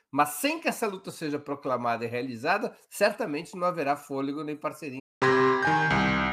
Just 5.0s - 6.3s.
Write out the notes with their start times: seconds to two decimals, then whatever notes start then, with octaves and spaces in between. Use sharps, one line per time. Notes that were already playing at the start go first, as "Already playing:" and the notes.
5.22 C3 G4 B5 C6 G#6 A#6
5.63 D#3 G#5 G6
5.90 C2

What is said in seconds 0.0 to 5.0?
Mas sem que essa luta seja proclamada e realizada, certamente não haverá fôlego nem parceria